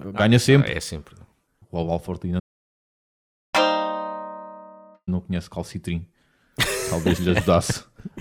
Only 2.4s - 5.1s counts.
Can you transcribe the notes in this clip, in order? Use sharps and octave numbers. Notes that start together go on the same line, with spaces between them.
G3 A#3 D#4 C5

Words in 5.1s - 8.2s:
não conhece calcitrim, talvez lhe ajudasse,